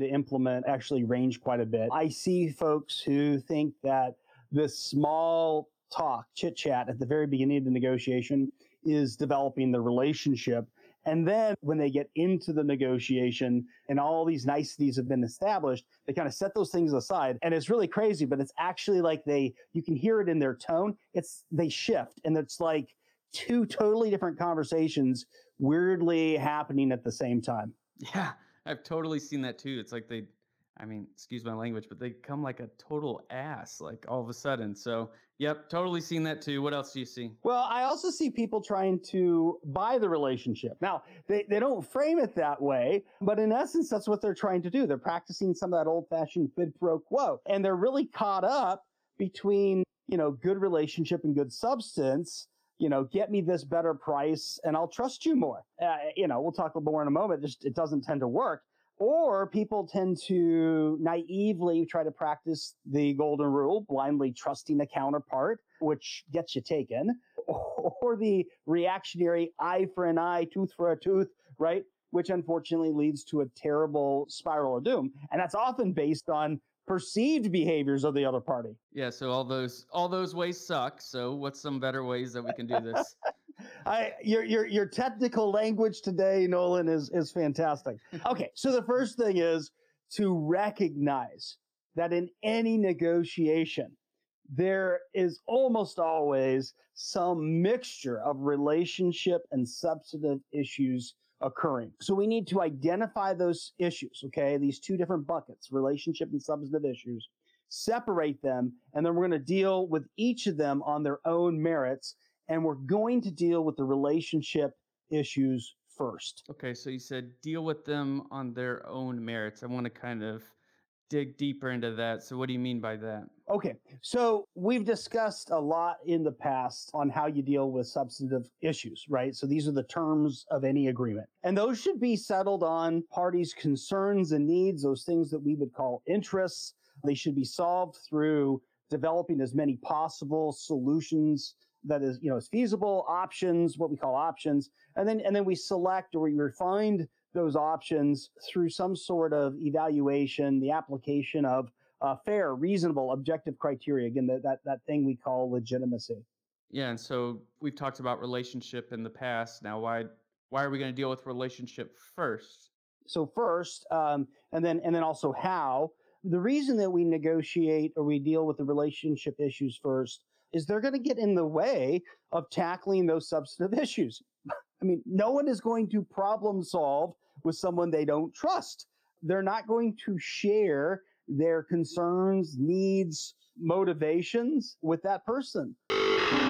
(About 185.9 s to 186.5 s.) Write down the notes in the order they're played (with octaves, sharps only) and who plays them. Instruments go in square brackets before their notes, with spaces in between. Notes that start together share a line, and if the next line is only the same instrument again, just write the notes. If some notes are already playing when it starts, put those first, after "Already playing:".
Already playing: [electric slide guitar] G4 A4
F#4 G#4
C4 D4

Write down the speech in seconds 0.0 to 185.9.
to implement actually range quite a bit. I see folks who think that this small talk, chit chat at the very beginning of the negotiation is developing the relationship. And then when they get into the negotiation and all these niceties have been established, they kind of set those things aside. And it's really crazy, but it's actually like they, you can hear it in their tone. It's, they shift and it's like two totally different conversations weirdly happening at the same time. Yeah. I've totally seen that too. It's like they, I mean, excuse my language, but they come like a total ass, like all of a sudden. So, yep, totally seen that too. What else do you see? Well, I also see people trying to buy the relationship. Now, they, they don't frame it that way, but in essence, that's what they're trying to do. They're practicing some of that old fashioned quid pro quo, and they're really caught up between, you know, good relationship and good substance. You know, get me this better price and I'll trust you more. Uh, you know, we'll talk a little more in a moment. Just, it doesn't tend to work or people tend to naively try to practice the golden rule, blindly trusting a counterpart, which gets you taken, or the reactionary eye for an eye, tooth for a tooth, right? Which unfortunately leads to a terrible spiral of doom. And that's often based on perceived behaviors of the other party. Yeah, so all those all those ways suck. So what's some better ways that we can do this? I your your your technical language today, Nolan, is is fantastic. Okay, so the first thing is to recognize that in any negotiation, there is almost always some mixture of relationship and substantive issues occurring. So we need to identify those issues, okay? These two different buckets, relationship and substantive issues, separate them, and then we're going to deal with each of them on their own merits and we're going to deal with the relationship issues first. Okay, so you said deal with them on their own merits. I want to kind of dig deeper into that. So, what do you mean by that? Okay, so we've discussed a lot in the past on how you deal with substantive issues, right? So, these are the terms of any agreement. And those should be settled on parties' concerns and needs, those things that we would call interests. They should be solved through developing as many possible solutions that is you know is feasible options what we call options. And then and then we select or we refine those options through some sort of evaluation the application of uh, fair reasonable objective criteria. Again that, that that thing we call legitimacy. Yeah and so we've talked about relationship in the past. Now why why are we going to deal with relationship first? So first um, and then and then also how. The reason that we negotiate or we deal with the relationship issues first is they're going to get in the way of tackling those substantive issues. I mean, no one is going to problem solve with someone they don't trust. They're not going to share their concerns, needs, motivations with that person.